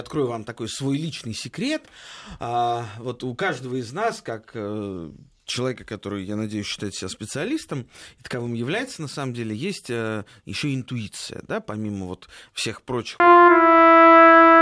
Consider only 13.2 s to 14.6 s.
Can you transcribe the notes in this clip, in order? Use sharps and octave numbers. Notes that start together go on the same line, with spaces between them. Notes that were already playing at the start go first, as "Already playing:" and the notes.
Already playing: F4
E4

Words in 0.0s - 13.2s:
открою вам такой свой личный секрет. А, вот у каждого из нас, как э, человека, который, я надеюсь, считает себя специалистом, и таковым является, на самом деле, есть э, еще интуиция, да, помимо вот всех прочих